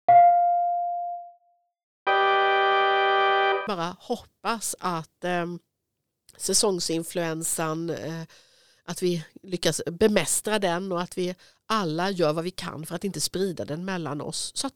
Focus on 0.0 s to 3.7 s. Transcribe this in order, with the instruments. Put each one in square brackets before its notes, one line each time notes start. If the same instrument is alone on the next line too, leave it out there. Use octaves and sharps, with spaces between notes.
[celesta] F5
[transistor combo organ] G4 B4 D5 D#5 G5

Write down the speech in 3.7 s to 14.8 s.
bara hoppas att eh, säsongsinfluensan eh, att vi lyckas bemästra den och att vi alla gör vad vi kan för att inte sprida den mellan oss så att